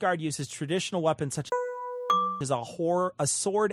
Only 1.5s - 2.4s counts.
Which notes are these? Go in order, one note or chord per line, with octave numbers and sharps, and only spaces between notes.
B4
D6